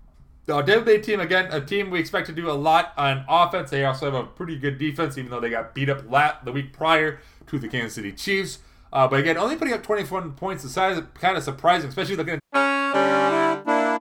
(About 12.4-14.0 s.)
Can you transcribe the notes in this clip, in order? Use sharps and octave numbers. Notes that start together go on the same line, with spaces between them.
C#4
D3 G3 C#4
E4
A#3 D4 E4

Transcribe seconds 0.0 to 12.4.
The Tampa Bay team, again, a team we expect to do a lot on offense. They also have a pretty good defense, even though they got beat up lat the week prior to the Kansas City Chiefs. Uh, but again, only putting up 21 points is kind of surprising, especially looking at